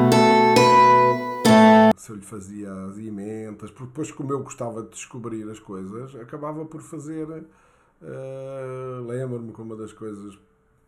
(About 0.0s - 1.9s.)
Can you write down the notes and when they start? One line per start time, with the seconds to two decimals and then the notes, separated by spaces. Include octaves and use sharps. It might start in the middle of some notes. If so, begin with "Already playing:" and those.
Already playing: B2 A3
0.12 A4
0.56 B4
1.45 A2 A3 A4